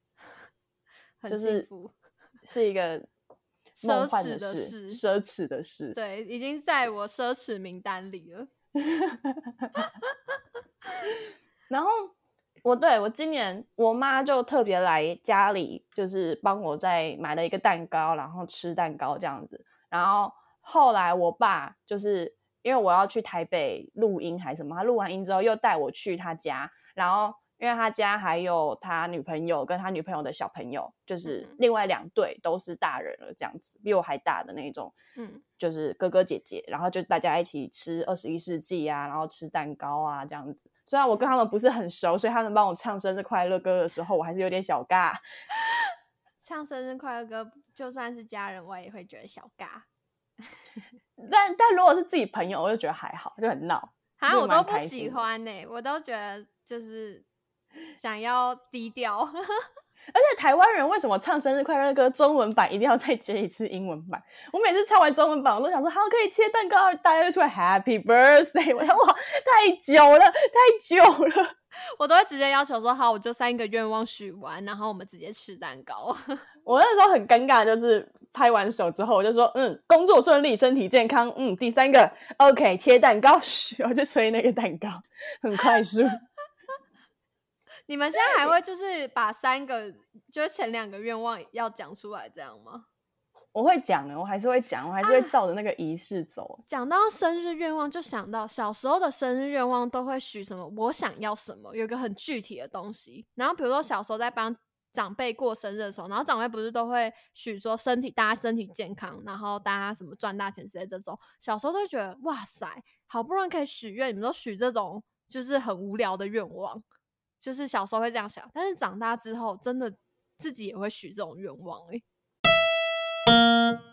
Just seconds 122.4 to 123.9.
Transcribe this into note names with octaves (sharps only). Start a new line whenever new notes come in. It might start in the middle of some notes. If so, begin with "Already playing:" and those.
E5
A#3